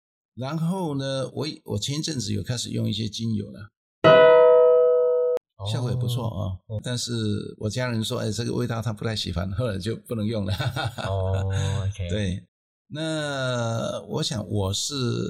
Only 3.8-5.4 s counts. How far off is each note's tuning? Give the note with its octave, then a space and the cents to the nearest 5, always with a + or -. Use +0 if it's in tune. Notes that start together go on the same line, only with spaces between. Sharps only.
B4 +0 D#5 +45 A#5 +0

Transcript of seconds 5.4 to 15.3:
哦效果也不错啊。但是我家人说，哎，这个味道他不太喜欢， 后来就不能用了。哦，OK，， 对，那我想我是